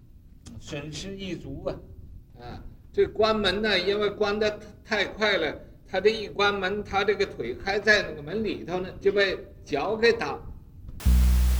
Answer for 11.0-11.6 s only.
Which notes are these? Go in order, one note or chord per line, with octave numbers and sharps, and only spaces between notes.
B1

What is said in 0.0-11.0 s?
损失一足啊，啊，这关门呢，因为关的太快了，他这一关门，他这个腿还在那个门里头呢，就被脚给打，